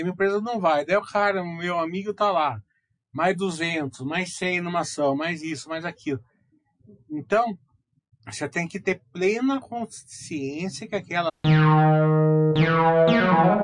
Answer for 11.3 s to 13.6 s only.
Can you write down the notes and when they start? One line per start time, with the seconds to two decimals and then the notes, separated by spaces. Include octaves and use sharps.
11.44 D#3
12.55 D#3
12.61 E3
13.08 A#3
13.20 F#3
13.31 E3
13.43 F#3
13.49 G#3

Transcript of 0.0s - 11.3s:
a minha empresa não vai. Daí o cara, meu amigo, tá lá, mais 200, mais 100 numa ação, mais isso, mais aquilo. Então, você tem que ter plena consciência que aquela